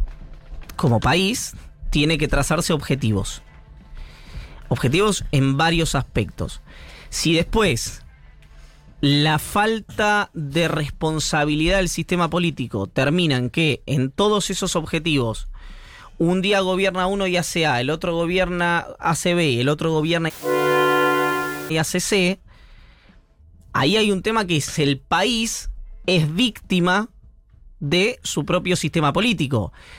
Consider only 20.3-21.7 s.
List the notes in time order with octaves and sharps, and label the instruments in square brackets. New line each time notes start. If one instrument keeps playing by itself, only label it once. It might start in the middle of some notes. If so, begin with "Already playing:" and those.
[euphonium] D3 [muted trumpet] F4 [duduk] F#4 [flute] B4